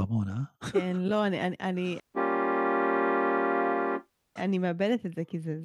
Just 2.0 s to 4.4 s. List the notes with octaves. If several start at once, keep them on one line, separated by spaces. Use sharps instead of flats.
G3 A#3 C#4 F4 G4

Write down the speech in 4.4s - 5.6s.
אני מאבדת את זה, כי זה,